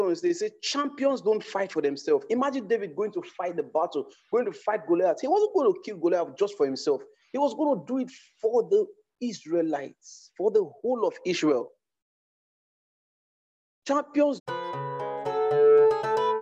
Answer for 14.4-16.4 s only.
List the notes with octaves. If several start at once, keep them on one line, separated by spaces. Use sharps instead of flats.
F3 B4
C#3
G#3
F#3 A4
D3
A3
G#4
A3 A4
B4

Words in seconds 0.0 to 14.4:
on and says, say, champions don't fight for themselves. Imagine David going to fight the battle, going to fight Goliath. He wasn't going to kill Goliath just for himself. He was going to do it for the Israelites, for the whole of Israel. Champions